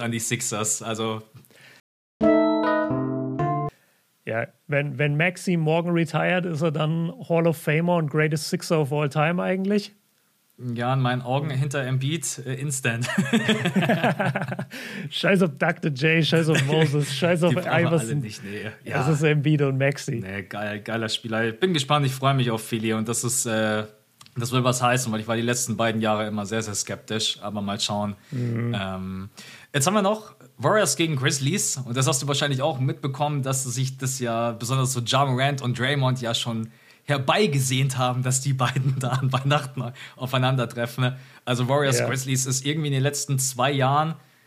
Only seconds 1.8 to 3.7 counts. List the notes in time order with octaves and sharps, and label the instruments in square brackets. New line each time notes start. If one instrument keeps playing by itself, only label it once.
[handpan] A3 D#4 E5
[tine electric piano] B4 D#5
C3
[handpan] D3 [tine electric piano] F4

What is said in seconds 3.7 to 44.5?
ja, wenn, wenn Maxi morgen retired, ist er dann Hall of Famer und Greatest Sixer of All Time eigentlich? Ja, in meinen Augen hinter Embiid äh, instant. scheiß auf Dr. J, scheiß auf Moses, scheiß auf Iverson. Nicht, nee. ja. Das ist Embiid und Maxi. Nee, geil, geiler Spieler. Ich bin gespannt, ich freue mich auf Philly und das ist, äh, das will was heißen, weil ich war die letzten beiden Jahre immer sehr, sehr skeptisch, aber mal schauen. Mhm. Ähm, jetzt haben wir noch Warriors gegen Grizzlies und das hast du wahrscheinlich auch mitbekommen, dass sich das ja besonders so Ja Morant und Draymond ja schon herbeigesehnt haben, dass die beiden da an Weihnachten aufeinandertreffen. Also Warriors yeah. Grizzlies ist irgendwie in den letzten zwei Jahren